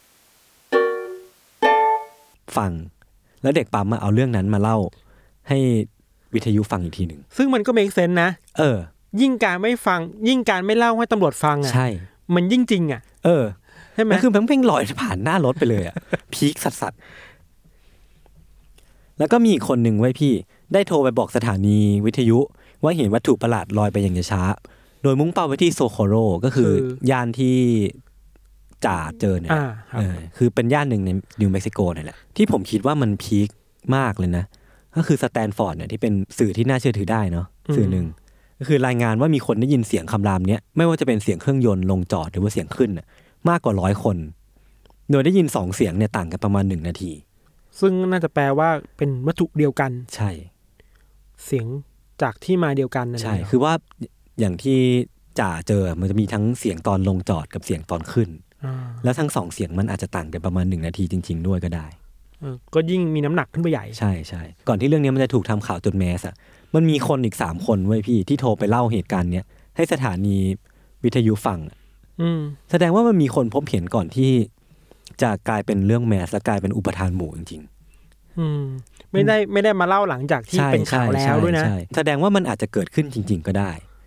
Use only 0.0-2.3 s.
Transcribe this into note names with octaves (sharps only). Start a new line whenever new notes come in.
F#4 A#4 D5 G5
A4 D5 F5 A5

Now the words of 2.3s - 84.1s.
ฟังแล้วเด็กปั๊มมาเอาเรื่องนั้นมาเล่าให้วิทยุฟังอีกทีหนึ่งซึ่งมันก็เมคเซนนะ เออยิ่งการไม่ฟัง ยิ่งการไม่เล่าให้ตำรวจฟังอะใช่มันยิ่งจริงอะ เออใช่ไหมแล้วคือมันเพ่งลอยผ่านหน้ารถไปเลยอะพีคสัสสัสๆแล้วก็มีอีกคนหนึ่งไว้ยพี่ได้โทรไปบอกสถานีวิทยุว่าเห็นวัตถุประหลาดลอยไปอย่างช้าโดยมุ่งเป้าไปที่โซโคโรก็คือย่านที่ จ่าเจอเนี่ยอ่าครับเออคือเป็นย่านหนึ่งในนิวเม็กซิโกนี่แหละ ที่ผมคิดว่ามัน peak มากเลยนะก็คือสแตนฟอร์ดเนี่ยที่เป็นสื่อที่น่าเชื่อถือได้เนาะสื่อหนึ่งก็คือรายงานว่ามีคนได้ยินเสียงคำรามเนี้ยไม่ว่าจะเป็นเสียงเครื่องยนต์ลงจอดหรือว่าเสียงขึ้นน่ะมากกว่าร้อยคนโดยได้ยินสองเสียงเนี่ยต่างกันประมาณหนึ่งนาทีซึ่งน่าจะแปลว่าเป็นวัตถุเดียวกัน ใช่เสียงจากที่มาเดียวกันนั่นใช่เองคือว่าอย่างที่จ่าเจอมันจะมีทั้งเสียงตอนลงจอดกับเสียงตอนขึ้นอ่าแล้วทั้งสองเสียงมันอาจจะต่างกันประมาณหนึ่งนาทีจริง ๆ ด้วยก็ได้เออก็ยิ่งมีน้ำหนักขึ้นไปใหญ่ใช่ใช่ก่อนที่เรื่องนี้มันจะถูกทำข่าวจนแมสอะมันมีคนอีกสามคนเว้ยพี่ที่โทรไปเล่าเหตุการณ์เนี้ยให้สถานีวิทยุฟังอะอืมแสดงว่ามันมีคนพบเห็นก่อนที่จะกลายเป็นเรื่องแมสและกลายเป็นอุปทานหมู่จริงอืมไม่ได้ไม่ได้มาเล่าหลังจากๆที่เป็นข่าวแล้วด้วยนะใช่แสดงว่ามันอาจจะเกิดขึ้นจริง ๆ ก็ได้